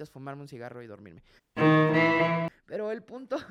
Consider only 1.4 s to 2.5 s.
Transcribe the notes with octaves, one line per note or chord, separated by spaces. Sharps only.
D#3
E3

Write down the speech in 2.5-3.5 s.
Pero el punto